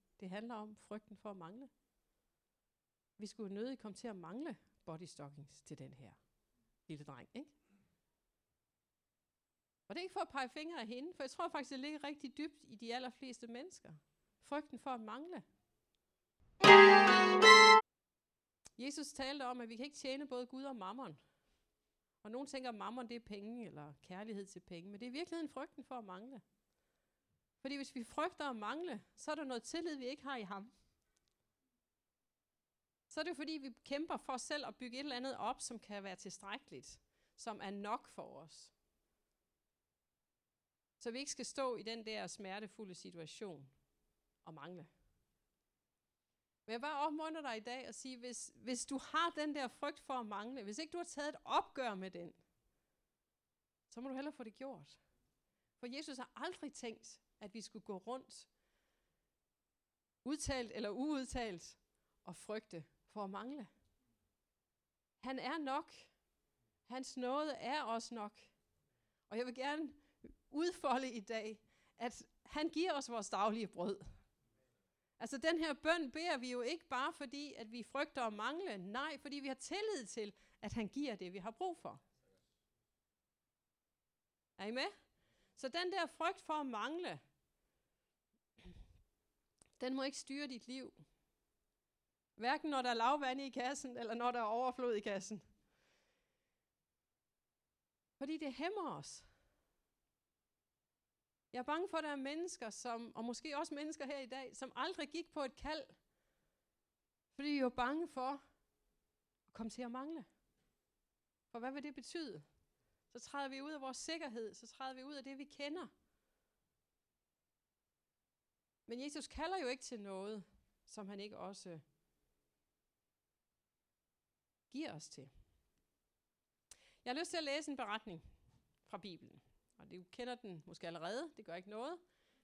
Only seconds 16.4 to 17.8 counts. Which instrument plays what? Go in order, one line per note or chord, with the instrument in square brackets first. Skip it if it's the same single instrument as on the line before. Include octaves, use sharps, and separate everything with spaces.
[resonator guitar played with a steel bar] G#3 A#3 [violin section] G4 [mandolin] G#4 D#5
[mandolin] B3 [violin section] F#4
[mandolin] A4 [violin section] C6 B6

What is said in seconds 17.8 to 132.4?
Jesus talte om, at vi kan ikke tjene både Gud og mammon. Og nogen tænker, at mammon det er penge, eller kærlighed til penge, men det er i virkeligheden frygten for at mangle. Fordi hvis vi frygter at mangle, så er der noget tillid, vi ikke har i ham. Så er det fordi, vi kæmper for os selv at bygge et eller andet op, som kan være tilstrækkeligt, som er nok for os. Så vi ikke skal stå i den der smertefulde situation og mangle. Men jeg bare opmuntre dig i dag og sige, hvis, hvis du har den der frygt for at mangle, hvis ikke du har taget et opgør med den, så må du hellere få det gjort. For Jesus har aldrig tænkt, at vi skulle gå rundt, udtalt eller uudtalt, og frygte for at mangle. Han er nok. Hans nåde er også nok. Og jeg vil gerne udfolde i dag, at han giver os vores daglige brød. Altså den her bøn beder vi jo ikke bare fordi, at vi frygter at mangle. Nej, fordi vi har tillid til, at han giver det, vi har brug for. Er I med? Så den der frygt for at mangle, den må ikke styre dit liv. Hverken når der er lavvand i kassen, eller når der er overflod i kassen. Fordi det hæmmer os. Jeg er bange for, at der er mennesker, som, og måske også mennesker her i dag, som aldrig gik på et kald, fordi de er jo bange for at komme til at mangle. For hvad vil det betyde? Så træder vi ud af vores sikkerhed, så træder vi ud af det, vi kender. Men Jesus kalder jo ikke til noget, som han ikke også giver os til. Jeg har lyst til at læse en beretning fra Bibelen. Og du kender den måske allerede, det gør ikke noget.